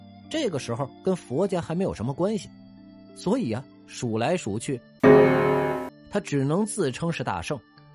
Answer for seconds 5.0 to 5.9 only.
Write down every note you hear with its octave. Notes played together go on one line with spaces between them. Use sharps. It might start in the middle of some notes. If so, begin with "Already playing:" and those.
A1 D2 F#3 C4 G#4 E5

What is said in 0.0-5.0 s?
这个时候跟佛家还没有什么关系。所以呀，数来数去。